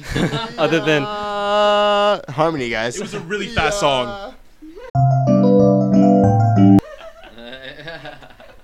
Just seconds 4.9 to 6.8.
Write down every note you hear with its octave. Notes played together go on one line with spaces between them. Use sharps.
C3 F5
E5
G3 B3 D4 D5
B4
C3 D5
E5
G3 B3 D4 E5
F5
A2 G5
F5
G3 D4 E5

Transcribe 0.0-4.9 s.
other than Uh, harmony, guys. It was a really fast song.